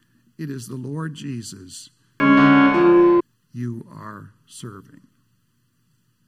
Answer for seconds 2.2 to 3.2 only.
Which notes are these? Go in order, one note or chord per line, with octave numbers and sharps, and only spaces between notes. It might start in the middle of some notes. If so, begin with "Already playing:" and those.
Already playing: D3 G#3 C#4
D3
F3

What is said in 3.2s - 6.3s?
you are serving.